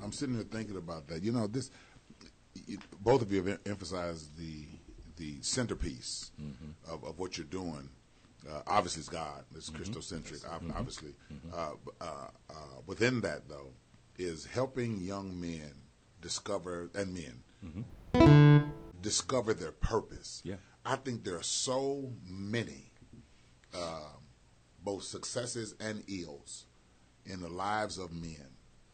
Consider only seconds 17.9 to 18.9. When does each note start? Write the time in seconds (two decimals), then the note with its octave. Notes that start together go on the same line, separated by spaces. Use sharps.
18.14 B3
18.20 E4
18.26 D3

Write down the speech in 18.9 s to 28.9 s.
discover their purpose. Yeah. I think there are so many, um, both successes and ills, in the lives of men